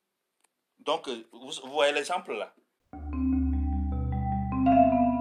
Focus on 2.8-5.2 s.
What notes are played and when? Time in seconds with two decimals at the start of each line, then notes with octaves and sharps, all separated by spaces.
2.93 D2
3.13 C4
3.33 D2
3.53 G3
3.73 G3
3.92 B2
4.12 G3
4.32 G3
4.52 C4
4.66 F5
4.72 B3 E5
4.92 B3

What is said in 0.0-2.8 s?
Donc, euh, vous, voyez l'exemple là?